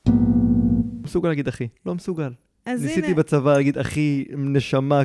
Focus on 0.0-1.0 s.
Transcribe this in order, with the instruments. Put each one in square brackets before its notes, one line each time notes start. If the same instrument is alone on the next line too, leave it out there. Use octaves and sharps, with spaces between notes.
[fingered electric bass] A#1 G#2 A#3 B3